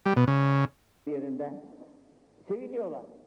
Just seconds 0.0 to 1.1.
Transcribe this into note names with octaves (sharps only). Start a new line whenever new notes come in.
G3
B2
C#3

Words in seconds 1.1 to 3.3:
yerinde, seviniyorlar.